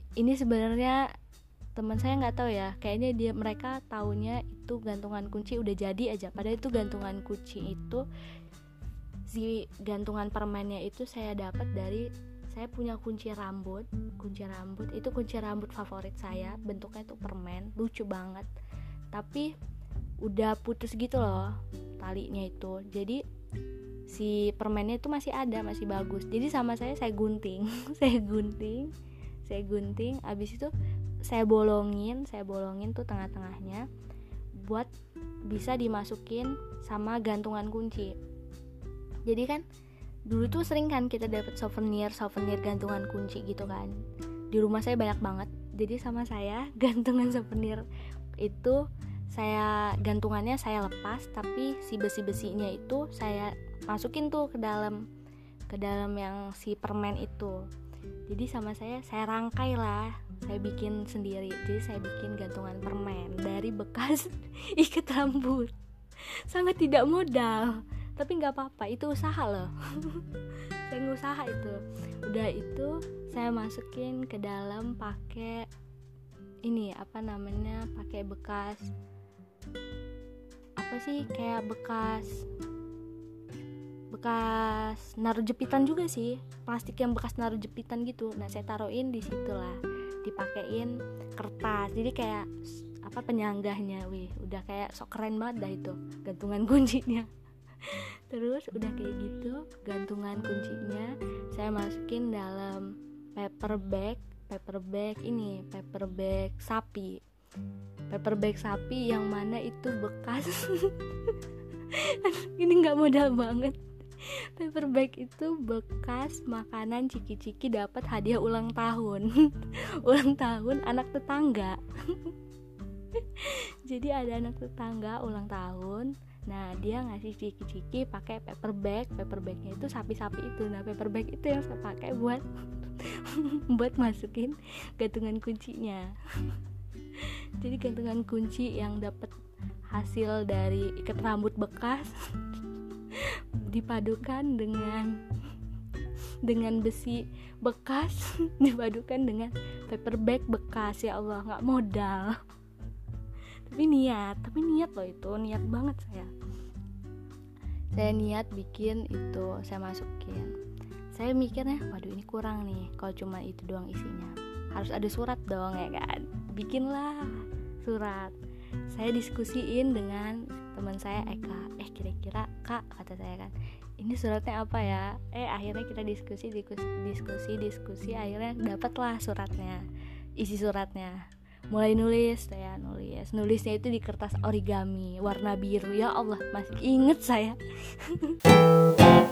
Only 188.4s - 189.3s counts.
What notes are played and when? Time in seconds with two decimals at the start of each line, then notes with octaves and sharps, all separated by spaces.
188.45 E3 A4 G5
188.98 D2 C3 F3 G#5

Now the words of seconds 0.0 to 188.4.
ini sebenarnya teman saya nggak tahu ya kayaknya dia mereka tahunya itu gantungan kunci udah jadi aja. Padahal itu gantungan kunci itu si gantungan permennya itu saya dapat dari saya punya kunci rambut. Kunci rambut itu kunci rambut favorit saya. Bentuknya itu permen lucu banget. Tapi udah putus gitu loh talinya itu. Jadi si permennya itu masih ada masih bagus. Jadi sama saya saya gunting. Saya gunting saya gunting. Abis itu saya bolongin saya bolongin tuh tengah-tengahnya buat bisa dimasukin sama gantungan kunci. Jadi kan dulu tuh sering kan kita dapat souvenir souvenir gantungan kunci gitu kan. Di rumah saya banyak banget. Jadi sama saya gantungan souvenir itu saya gantungannya saya lepas tapi si besi-besinya itu saya masukin tuh ke dalam ke dalam yang si permen itu. Jadi sama saya saya rangkai lah. Saya bikin sendiri. Jadi saya bikin gantungan permen dari bekas ikat rambut. Sangat tidak modal tapi nggak apa-apa itu usaha loh. Saya ngusaha itu. Udah itu saya masukin ke dalam pakai ini apa namanya pakai bekas apa sih kayak bekas bekas naruh jepitan juga sih. Plastik yang bekas naruh jepitan gitu. Nah saya taruhin di situ lah dipakein kertas. Jadi kayak apa penyanggahnya. Wih udah kayak sok keren banget dah itu. Gantungan kuncinya terus udah kayak gitu gantungan kuncinya saya masukin dalam paper bag paper bag ini paper bag sapi. Paper bag sapi yang mana itu bekas. Ini nggak modal banget. Paper bag itu bekas makanan ciki-ciki dapat hadiah ulang tahun. Ulang tahun anak tetangga. Jadi ada anak tetangga ulang tahun nah dia ngasih ciki-ciki pakai paper bag. Paper bagnya itu sapi-sapi itu. Nah paper bag itu yang saya pakai buat buat masukin gantungan kuncinya. Jadi gantungan kunci yang dapat hasil dari ikat rambut bekas dipadukan dengan dengan besi bekas dipadukan dengan paper bag bekas. Ya Allah nggak modal tapi niat tapi niat loh itu niat banget saya. Saya niat bikin itu saya masukin. Saya mikirnya waduh ini kurang nih kalau cuma itu doang isinya. Harus ada surat dong ya kan? Bikinlah surat. Saya diskusiin dengan teman saya Eka eh kira-kira kak kata saya kan. Ini suratnya apa ya? Eh akhirnya kita diskusi diskusi diskusi diskusi akhirnya dapatlah suratnya isi suratnya mulai nulis saya nulis. Nulisnya itu di kertas origami warna biru. Ya Allah masih inget saya.